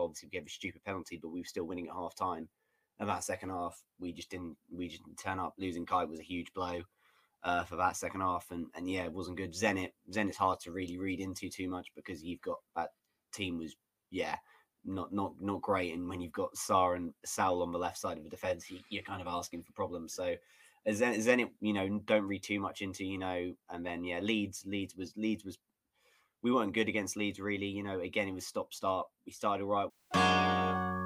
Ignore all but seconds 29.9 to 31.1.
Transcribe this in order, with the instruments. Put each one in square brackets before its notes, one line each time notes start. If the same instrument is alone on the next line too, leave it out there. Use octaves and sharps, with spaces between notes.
[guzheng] F#2 [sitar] G#3 A#3 D4 [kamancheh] F#5 [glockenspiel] C#6 D6 G#6